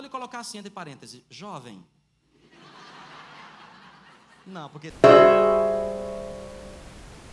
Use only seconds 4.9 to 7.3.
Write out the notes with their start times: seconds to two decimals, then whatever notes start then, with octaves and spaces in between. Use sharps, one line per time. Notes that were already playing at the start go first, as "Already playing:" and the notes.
5.04 G3 F#4 G#4 C5 E5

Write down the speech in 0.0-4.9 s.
ele colocar assim entre parênteses, jovem. Não, porque